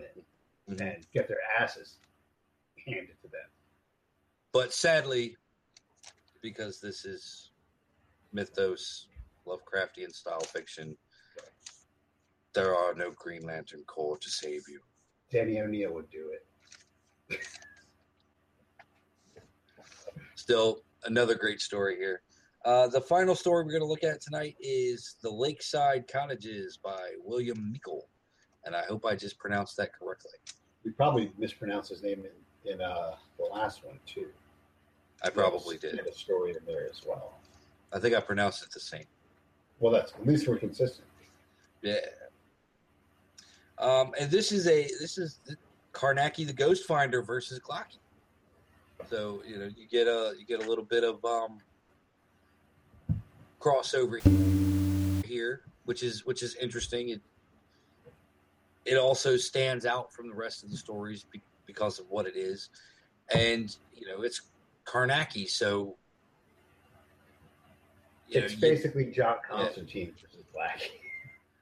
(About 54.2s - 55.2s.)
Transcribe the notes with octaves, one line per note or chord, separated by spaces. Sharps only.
F#2 D4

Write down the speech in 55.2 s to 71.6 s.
here, which is which is interesting. It it also stands out from the rest of the stories be, because of what it is, and you know it's Carnacki, so you know, it's you- basically John Constantine versus Glaaki.